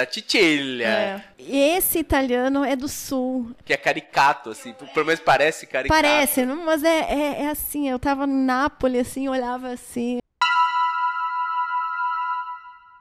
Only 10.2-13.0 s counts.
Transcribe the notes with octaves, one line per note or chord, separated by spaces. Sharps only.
B5 E6 F6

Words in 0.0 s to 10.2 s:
Titilha. É. Esse italiano é do sul. Que é caricato, assim. Pelo menos parece caricato. Parece, mas é, é, é assim, eu tava em Nápoles, assim, olhava assim,